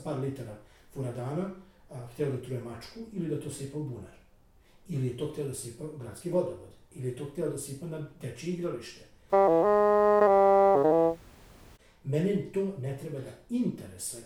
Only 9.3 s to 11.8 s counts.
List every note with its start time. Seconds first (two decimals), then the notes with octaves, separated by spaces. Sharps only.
9.33 G3
9.48 E3
9.64 G#3
10.21 G#3
10.28 G3
10.76 C#3
10.84 D#3
10.92 E3